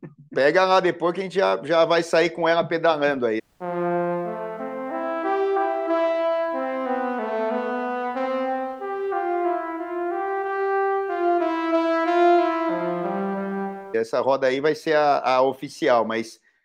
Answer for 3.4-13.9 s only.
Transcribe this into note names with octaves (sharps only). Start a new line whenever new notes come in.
F3
A3
C4
E4
G4
E4
E4
C4
B3
A3
B3
C4
G4
F4
E4
F4
G4
G4
F4
E4
E4
F4
E4
F3
G3
G3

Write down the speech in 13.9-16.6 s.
Essa roda aí vai ser a, a oficial, mas